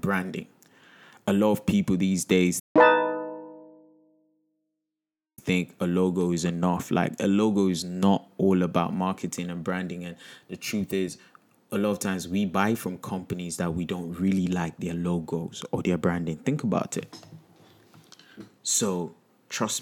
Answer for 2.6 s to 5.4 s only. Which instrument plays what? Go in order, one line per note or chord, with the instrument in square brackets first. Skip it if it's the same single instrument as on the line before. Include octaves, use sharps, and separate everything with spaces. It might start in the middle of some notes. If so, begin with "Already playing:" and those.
[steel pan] D#4 B4 A5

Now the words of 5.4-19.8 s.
think a logo is enough. Like a logo is not all about marketing and branding. And the truth is, a lot of times we buy from companies that we don't really like their logos or their branding. Think about it. So, trust